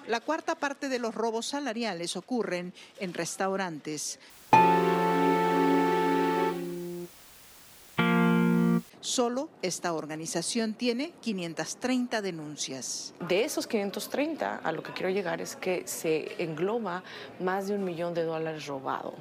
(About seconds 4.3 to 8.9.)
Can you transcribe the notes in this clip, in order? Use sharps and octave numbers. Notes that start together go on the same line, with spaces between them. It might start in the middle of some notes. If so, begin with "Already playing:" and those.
F3 C#4 F#4 G4 A4 A5
F3 A#3